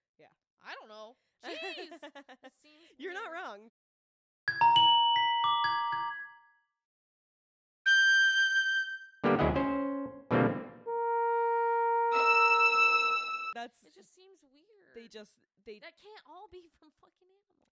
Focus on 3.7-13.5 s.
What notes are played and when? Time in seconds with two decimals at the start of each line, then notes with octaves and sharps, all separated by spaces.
4.48 G#6
4.61 A#5
4.76 F#7
5.16 B6
5.44 D6
5.64 G#6
5.92 G#6
7.86 G6
9.24 D3 G3 A#3 B3 G4
9.39 D2 F#3 E4 G#4 D#5 F#5
9.56 C#4 C5
10.31 B2 D3 E3 G3 A#3 C4
10.88 A#4
12.16 E6